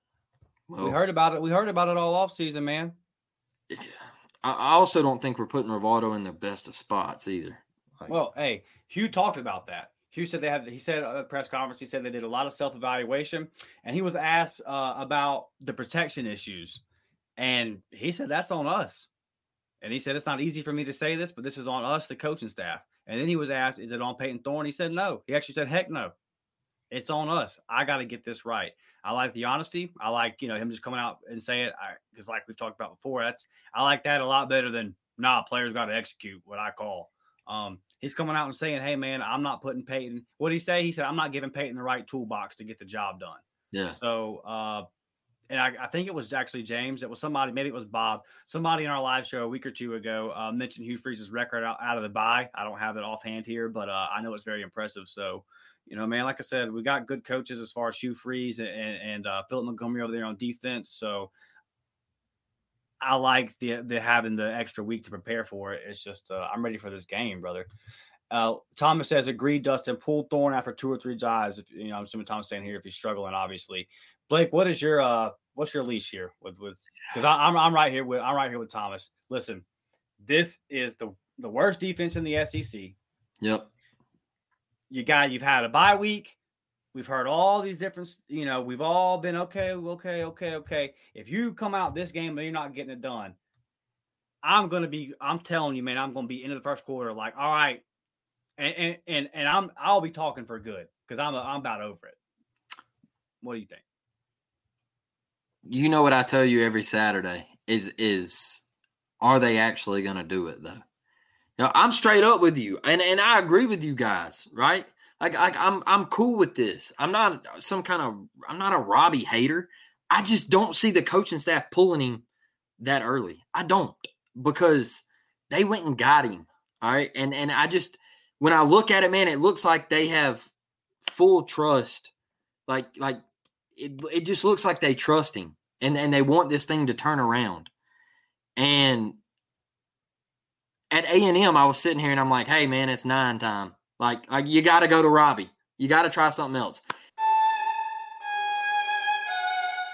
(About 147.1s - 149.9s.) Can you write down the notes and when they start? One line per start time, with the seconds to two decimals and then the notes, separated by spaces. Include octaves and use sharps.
147.20 A5
148.24 G#5
149.28 F#5